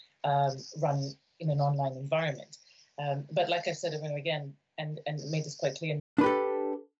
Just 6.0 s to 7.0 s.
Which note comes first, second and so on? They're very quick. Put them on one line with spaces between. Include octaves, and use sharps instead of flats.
D4 B4 G4 A4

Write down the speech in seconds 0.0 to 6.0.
um, run in an online environment. Um, but like I said over and again, and, and made this quite clear in